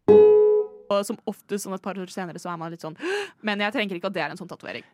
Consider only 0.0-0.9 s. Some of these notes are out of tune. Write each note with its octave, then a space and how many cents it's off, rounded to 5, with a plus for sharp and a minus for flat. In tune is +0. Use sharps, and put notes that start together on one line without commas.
G#4 +30 B4 +0 F#5 +0